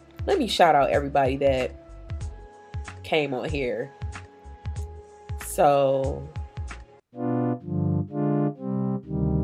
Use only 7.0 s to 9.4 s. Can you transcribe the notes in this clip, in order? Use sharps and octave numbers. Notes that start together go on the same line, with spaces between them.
B2 B3 D4 F4
G2 D3 F3
D3 G#3 D4 F4
C3 G3 C4
D2 C3 D#3 G3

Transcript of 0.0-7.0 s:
Let me shout out everybody that came on here. So,